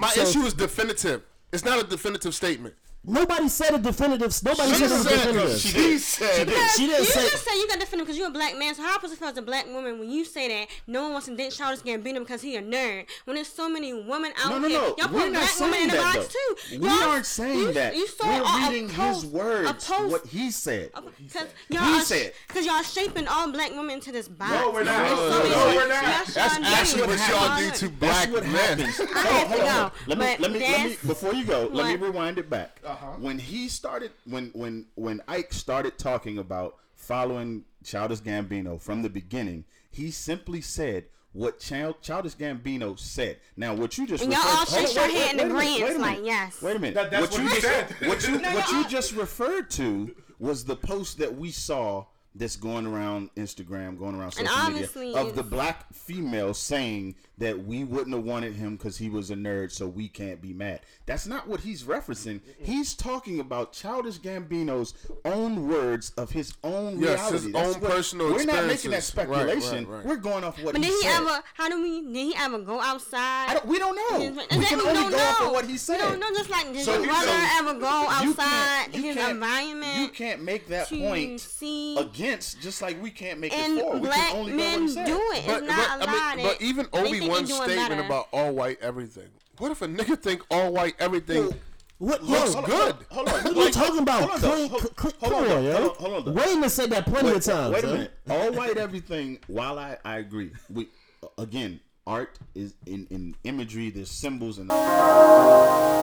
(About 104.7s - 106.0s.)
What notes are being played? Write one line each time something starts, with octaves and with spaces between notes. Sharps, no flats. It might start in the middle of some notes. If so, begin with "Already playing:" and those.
Already playing: C#4 D#4
F3 F4
D#3 D#4
G#3
C3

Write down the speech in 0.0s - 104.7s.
my so- issue is definitive. It's not a definitive statement. Nobody said a definitive. Nobody She said it was said- definitive. she said it. She didn't you say. just say you got to defend him because you're a black man. So how supposed to feel as a black woman when you say that no one wants to date Childish Gambino because he a nerd? When there's so many women out No, no, here, no. y'all We're put not black women saying in the that, box though. too. We Y'all- aren't saying you, that. You saw We're a, reading a post, his words. A post, what he said. Because He y'all are, said. Because y'all shaping all black women into this box. No, we're not. It's No, so no, many- we're not. That's actually what y'all do to black That's what men. happens. I Hold have on, to hold on. go, Let me but let me let me that's- before you go. Let me rewind it back. Uh-huh. When he started, when when when Ike started talking about following Childish Gambino from the beginning, he simply said what Child, Childish Gambino said. Now, what you just And y'all all hold shake your wait, hand in wait a minute, agreeance, wait a like, yes. Wait a minute. That- that's what you said. What you No, what no. you just referred to was the post that we saw that's going around Instagram, going around social media of the black female saying that we wouldn't have wanted him because he was a nerd, so we can't be mad. That's not what he's referencing. He's talking about Childish Gambino's own words of his own Yes, reality. his That's own what- personal We're not making that experiences. Right, right, speculation. right. We're going off what But he did he said. ever? How do we? Did he ever go outside? I don't, we don't know. Exactly, We can only don't off know. of what he said. No, no. Just like did So- your brother so ever go You outside can't- you his can't- environment? You can't make that to point see- against, just like we can't make and it for. We black can only go men what he said. do it. It's But, not but, I allowed. mean, but even They think Obi they Wan's statement better. about all white everything. What if a nigga think all white everything Yo, What? looks yo, good? Hold on. What are you talking about? Hold on, though. Hold- cl- cl- hold come on, on, yo. Hold on, hold on. Wayne has said that plenty wait, of times. Wait a minute. All white everything. While I, I agree, we again art is in in imagery. There's symbols and